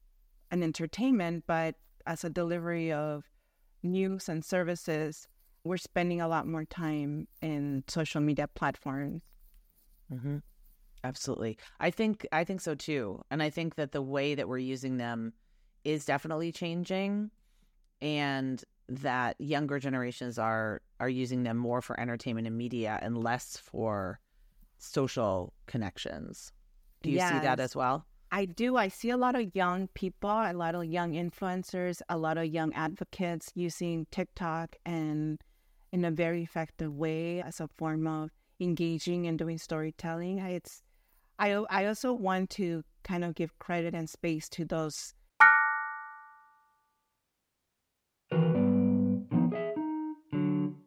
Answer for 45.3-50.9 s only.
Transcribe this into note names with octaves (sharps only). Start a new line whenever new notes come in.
A5 D6 F6 F#6 A#6 C#7
D#3 E3 F#4 A#4 B4
G#2 G3 B3 B4 D5
D3 D#3 F3 A#3 B3 D#4
G#4 D#5 E5
D#4
D3 F#3